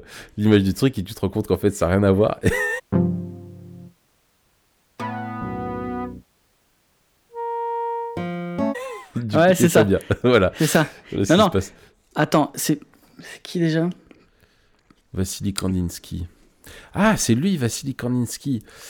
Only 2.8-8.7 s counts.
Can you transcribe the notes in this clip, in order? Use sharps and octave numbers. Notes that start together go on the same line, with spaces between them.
G2 C3 F3
A2 B3
B1 F#2 B2
A#4
F3
A3 C#4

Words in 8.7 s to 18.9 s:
Du Ouais, coup, c'est ça. Bien. voilà. C'est ça. Voilà ce Non, qui non. se passe. Attends, c'est qui déjà? Vassili Kandinsky. Ah, c'est lui, Vassili Kandinsky.